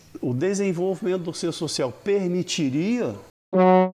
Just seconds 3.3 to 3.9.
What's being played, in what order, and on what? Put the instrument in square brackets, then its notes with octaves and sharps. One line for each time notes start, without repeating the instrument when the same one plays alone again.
[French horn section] F#3